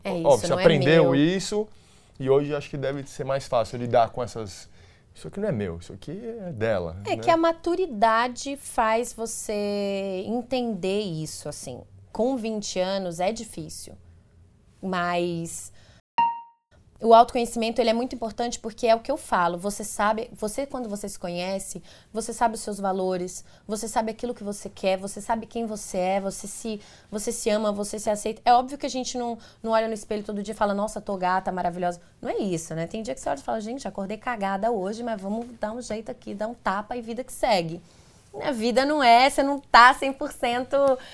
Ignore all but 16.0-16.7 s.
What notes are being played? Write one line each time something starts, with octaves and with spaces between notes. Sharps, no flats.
A#5